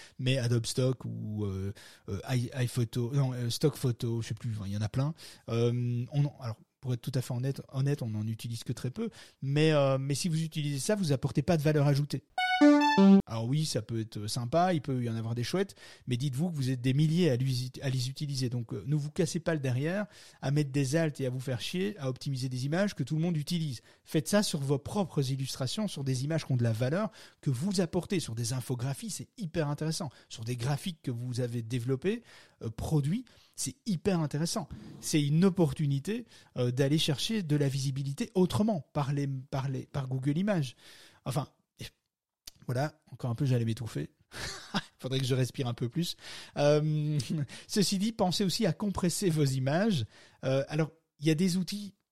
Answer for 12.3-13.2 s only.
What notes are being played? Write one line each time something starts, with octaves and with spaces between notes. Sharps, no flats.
F#5
D4
A5
G3